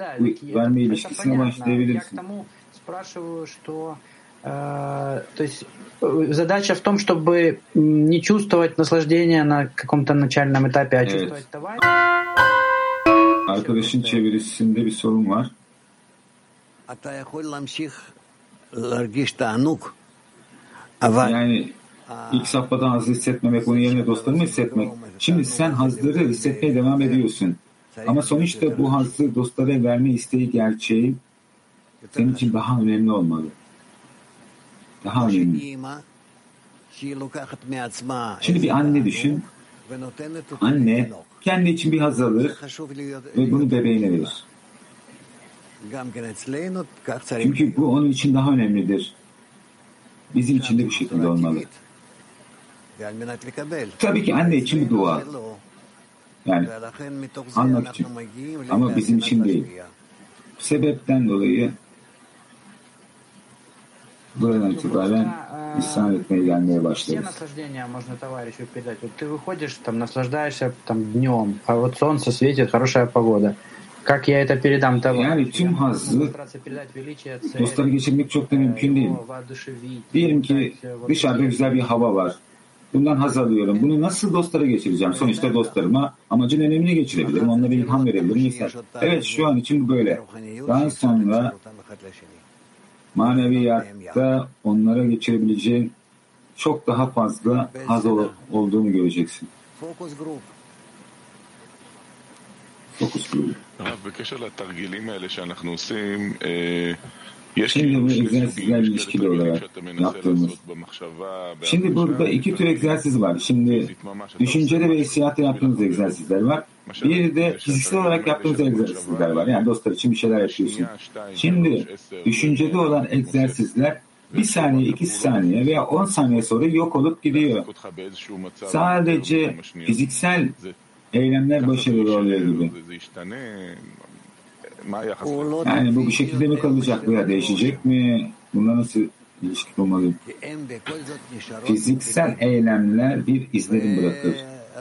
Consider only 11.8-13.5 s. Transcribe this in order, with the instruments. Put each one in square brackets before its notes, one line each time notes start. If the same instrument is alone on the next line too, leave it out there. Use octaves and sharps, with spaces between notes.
[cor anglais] F4 [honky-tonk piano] F#6 B6
[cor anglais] C5 [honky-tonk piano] B5 F#6 G6
[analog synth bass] E4 [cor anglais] C#5 [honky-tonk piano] D#7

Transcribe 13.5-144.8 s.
Arkadaşın çevirisinde bir sorun var. Yani ilk safhada haz hissetmemek, onun yerine dostlarımı hissetmek. Şimdi sen hazları hissetmeye devam ediyorsun. Ama sonuçta bu hazı dostlara verme isteği gerçeği senin için daha önemli olmalı. Daha önemli. Şimdi bir anne düşün. Anne kendi için bir haz ve bunu bebeğine verir. Çünkü bu onun için daha önemlidir. Bizim için de bu şekilde olmalı. Tabii ki anne için bir dua. Yani almak için. Ama bizim için değil. Sebepten dolayı buradan itibaren ihsan etmeye gelmeye başlarız. ты выходишь, там, наслаждаешься там, днем, а вот солнце светит, хорошая погода. Как я это передам товарищу? Yani tüm hazzı Постараться передать величие цели, dostlara geçirmek çok da mümkün değil. его воодушевить, Diyelim ki дать, вот, dışarıda güzel bir hava var. Bundan haz alıyorum. Bunu nasıl dostlara geçireceğim? Sonuçta dostlarıma amacın önemini geçirebilirim. Onlara ilham verebilirim. Mesela, evet şu an için bu böyle. Daha sonra maneviyatta onlara geçirebileceğin çok daha fazla haz ol- olduğunu göreceksin. בקשר לתרגילים האלה שאנחנו עושים, אה, יש Şimdi כאילו bu שני egzersizlerle סוגים, יש כאלה ilişkili תרגילים olarak שאתה מנסה yaptığımız. לעשות במחשבה, Şimdi burada iki tür egzersiz var. Şimdi düşüncede ve hissiyatta yaptığımız egzersizler var. Bir de fiziksel olarak yaptığımız egzersizler var. Yani dostlar için bir şeyler yapıyorsun. Şimdi düşüncede olan egzersizler bir saniye, iki saniye veya on saniye sonra yok olup gidiyor. אותך באיזשהו מצב, Sadece משנייה. fiziksel eylemler başarılı oluyor gibi. Yani bu bu şekilde mi kalacak veya değişecek mi? Bunlar nasıl ilişki kurmalıyım? Fiziksel eylemler bir izlenim bırakır.